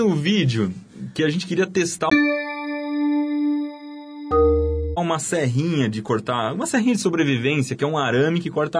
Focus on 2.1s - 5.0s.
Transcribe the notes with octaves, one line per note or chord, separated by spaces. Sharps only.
D4
D#2 A#4 D#6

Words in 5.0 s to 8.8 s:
uma serrinha de cortar, uma serrinha de sobrevivência, que é um arame que corta